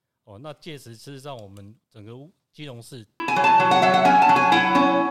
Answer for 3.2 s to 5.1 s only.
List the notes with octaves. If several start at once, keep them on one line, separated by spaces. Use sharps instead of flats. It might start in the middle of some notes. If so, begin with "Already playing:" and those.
Already playing: E4
G#5
F#3
A5
F#3
F#5
F#3 E5
F#5
C#4 G#5
A5
F#3
G#5
E4 F#5
C#4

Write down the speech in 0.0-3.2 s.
哦，那届时事实上我们整个基隆市